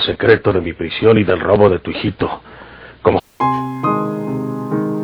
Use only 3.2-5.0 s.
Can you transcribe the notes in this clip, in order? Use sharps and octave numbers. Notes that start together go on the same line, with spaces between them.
C3 G#5 C6
D#3 G#3 C6 D#6
C3
D#3 G#3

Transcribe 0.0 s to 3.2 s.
secreto de mi prisión y del robo de tu hijito. Como